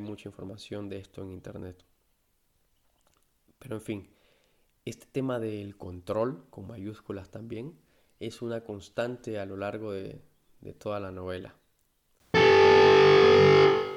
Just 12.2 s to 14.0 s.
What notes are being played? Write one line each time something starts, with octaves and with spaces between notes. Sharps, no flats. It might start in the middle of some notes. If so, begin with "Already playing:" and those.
G4 A4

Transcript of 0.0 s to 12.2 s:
mucha información de esto en Internet. Pero en fin, este tema del control, con mayúsculas también, es una constante a lo largo de, toda la novela.